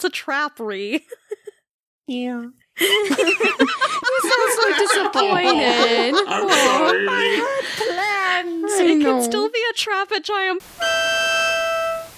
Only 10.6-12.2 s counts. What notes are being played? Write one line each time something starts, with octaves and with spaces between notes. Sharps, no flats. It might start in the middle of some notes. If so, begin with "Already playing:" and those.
E5 E6 G6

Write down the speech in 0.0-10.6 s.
a trap, Ree. Yeah. sounds so disappointed. I'm sorry. Plans. I it know. could still be a trap at Jayan